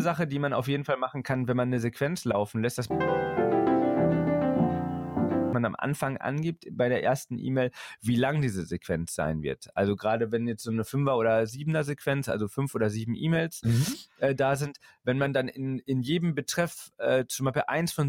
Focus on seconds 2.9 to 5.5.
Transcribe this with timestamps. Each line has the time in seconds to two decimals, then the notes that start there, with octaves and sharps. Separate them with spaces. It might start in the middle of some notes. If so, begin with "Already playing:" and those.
Already playing: E2 D3 G3 E4 G4
3.00 C5
3.07 G4 B4
3.37 B2 G3 F4 A4
3.52 E4 G4
3.67 C4 E4
3.82 D4
3.97 E2 C3 E3 G3 D4
4.12 D4
4.27 D4
4.41 C4
4.56 F2 D3 F3
5.16 G2 F3 D4
5.31 C4 E4